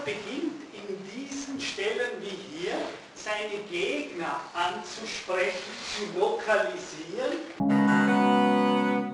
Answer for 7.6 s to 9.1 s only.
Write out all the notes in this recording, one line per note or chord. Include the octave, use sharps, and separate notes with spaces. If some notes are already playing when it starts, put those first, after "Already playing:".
Already playing: C#3 G#3 C#4
B2 D#3
B2 D#3
F#3 B3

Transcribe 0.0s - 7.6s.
beginnt in diesen Stellen wie hier seine Gegner anzusprechen, zu lokalisieren